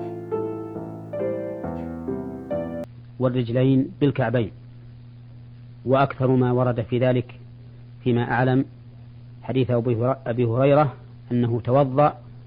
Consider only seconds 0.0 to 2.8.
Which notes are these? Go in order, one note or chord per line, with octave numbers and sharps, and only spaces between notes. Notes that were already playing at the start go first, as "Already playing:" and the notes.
Already playing: A1 F4
A2 G3 A4
A1
D5
A2 G3 C5
E2
C3 G3
E2 D5